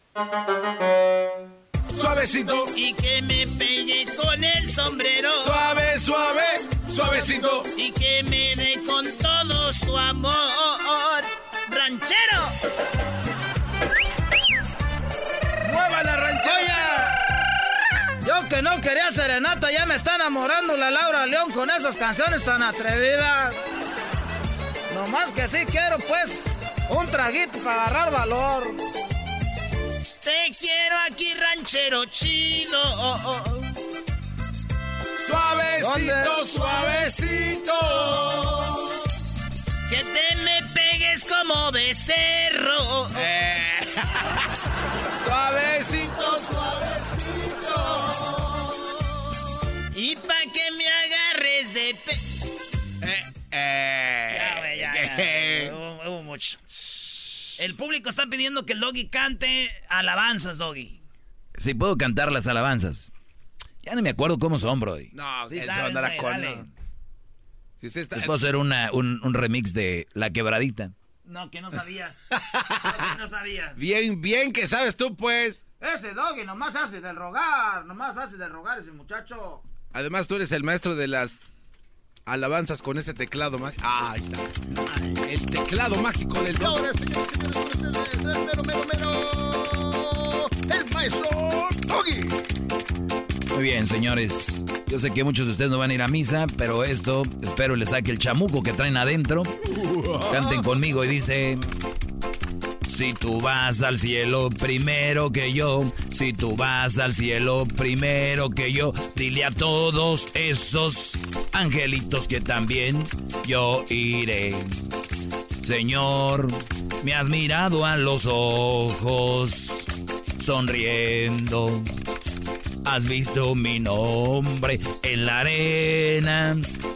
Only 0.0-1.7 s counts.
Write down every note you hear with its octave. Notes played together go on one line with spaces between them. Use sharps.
G#3
G#3
G3
G#3
F#3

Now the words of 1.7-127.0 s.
suavecito. Y que me pegue con el sombrero. Suave, suave, suavecito. Y que me dé con todo su amor. ¡Ranchero! Que no quería serenata, ya me está enamorando la Laura León con esas canciones tan atrevidas. Nomás que sí quiero, pues, un traguito para agarrar valor. Te quiero aquí, ranchero chido. Suavecito, ¿Dónde? suavecito. Que te me pegues como becerro. Eh. Suavecito, suavecito. Y pa' que me agarres de pe... Eh, eh. Ya, güey, ya, ya. Hubo, hubo mucho. El público está pidiendo que el Doggy cante alabanzas, Doggy. Sí, puedo cantar las alabanzas. Ya no me acuerdo cómo son, bro. No, Sí sabes, con. no. Si usted está. Les puedo hacer una, un, un remix de La Quebradita. No, que no sabías. que no sabías. Bien, bien que sabes tú, pues. Ese doggy nomás hace del rogar, nomás hace del rogar ese muchacho. Además, tú eres el maestro de las alabanzas con ese teclado mágico. Ah, ahí está. El teclado mágico del Y ahora, señores señores, el mero, mero, mero, el maestro Doggy. Muy bien, señores. Yo sé que muchos de ustedes no van a ir a misa, pero esto espero les saque el chamuco que traen adentro. Canten conmigo y dice... Si tú vas al cielo primero que yo, si tú vas al cielo primero que yo, dile a todos esos angelitos que también yo iré. Señor, me has mirado a los ojos, sonriendo. Has visto mi nombre en la arena